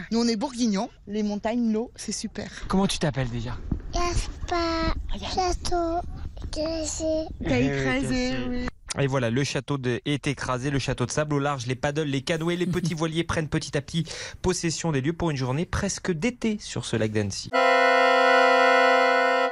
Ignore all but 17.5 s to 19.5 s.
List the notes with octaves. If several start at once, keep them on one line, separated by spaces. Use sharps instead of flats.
C4 B4 E5 F5 F#6